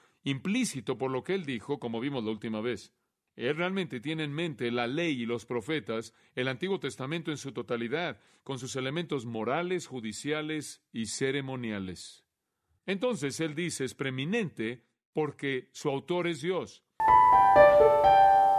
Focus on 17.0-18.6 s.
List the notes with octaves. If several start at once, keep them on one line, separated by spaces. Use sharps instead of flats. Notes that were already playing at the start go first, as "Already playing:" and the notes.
Already playing: A5
B5
G5
D5
A4
G5